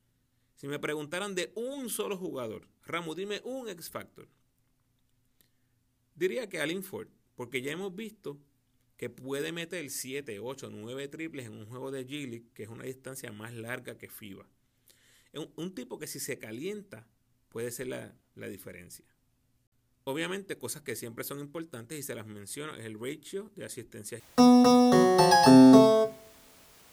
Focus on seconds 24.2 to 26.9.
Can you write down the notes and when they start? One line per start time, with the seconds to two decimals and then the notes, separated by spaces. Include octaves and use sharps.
24.38 B3
24.65 B3
24.92 F#3
25.19 F3 A5
25.31 G#5
25.43 C3 A5
25.73 A3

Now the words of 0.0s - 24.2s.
Si me preguntaran de un solo jugador, Ramos, dime un X Factor. Diría que Alin Ford, porque ya hemos visto que puede meter 7, 8, 9 triples en un juego de G que es una distancia más larga que FIBA. Un, un tipo que si se calienta puede ser la, diferencia. Obviamente, cosas que siempre son importantes y se las menciono es el ratio de asistencias